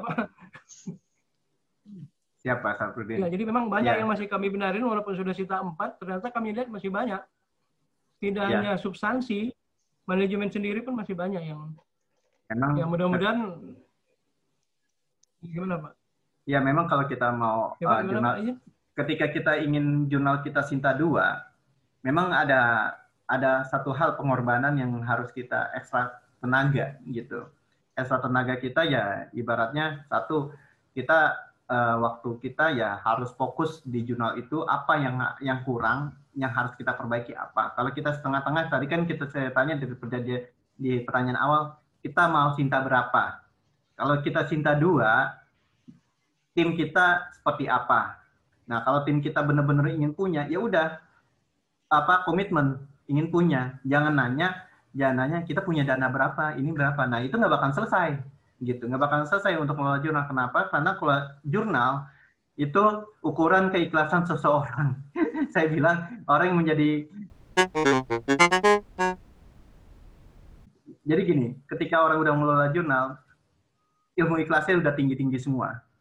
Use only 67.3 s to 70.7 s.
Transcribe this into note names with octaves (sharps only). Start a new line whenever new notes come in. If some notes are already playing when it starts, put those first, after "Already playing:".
F#3
D#3
C#3
C3
A#2
C#3
F3
F#3
G#3
F#3